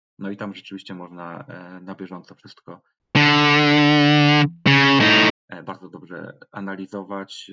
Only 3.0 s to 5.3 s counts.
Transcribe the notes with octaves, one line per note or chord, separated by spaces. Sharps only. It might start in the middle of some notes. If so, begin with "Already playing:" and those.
D3
C#3
A2 D#4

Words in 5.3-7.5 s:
bardzo dobrze analizować.